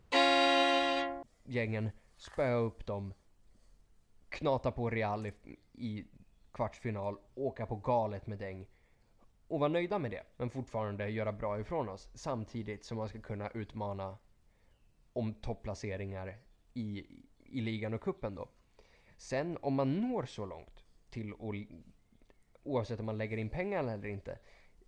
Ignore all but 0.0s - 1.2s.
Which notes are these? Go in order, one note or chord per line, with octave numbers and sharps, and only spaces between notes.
C#4 F4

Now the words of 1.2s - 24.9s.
gängen. Spöa upp dem. Knata på Real i, i kvartsfinal. Åka på galet med däng. Och vara nöjda med det. Men fortfarande göra bra ifrån oss. Samtidigt som man ska kunna utmana om topplaceringar i, i ligan och kuppen då. Sen om man når så långt till att, oavsett om man lägger in pengar eller inte.